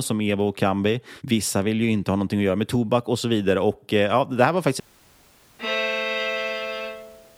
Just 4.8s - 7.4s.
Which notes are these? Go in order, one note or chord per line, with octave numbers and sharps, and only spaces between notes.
A3 C5